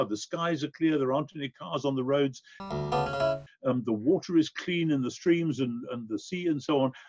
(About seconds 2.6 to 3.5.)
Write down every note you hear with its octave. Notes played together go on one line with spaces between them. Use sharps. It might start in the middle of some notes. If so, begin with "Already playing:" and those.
Already playing: G3
D2
C#3 B3 D4
C#4
C#3
C#4 E4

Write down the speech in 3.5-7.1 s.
Um, the water is clean in the streams and, and the sea and so on.